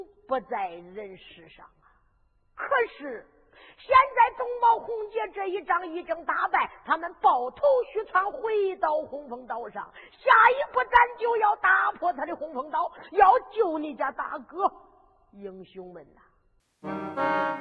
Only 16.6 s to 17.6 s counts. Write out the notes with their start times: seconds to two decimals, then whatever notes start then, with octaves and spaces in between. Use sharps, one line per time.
16.83 F#2 D#3 G3
17.16 F#2 D3 G3 C#4 D#4